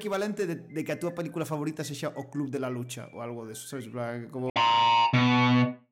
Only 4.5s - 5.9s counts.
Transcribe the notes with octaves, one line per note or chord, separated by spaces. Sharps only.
A#5 C6
B2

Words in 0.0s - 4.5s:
equivalente de, de que a túa película favorita sexa o club de la lucha ou algo de eso sabes? Plan, como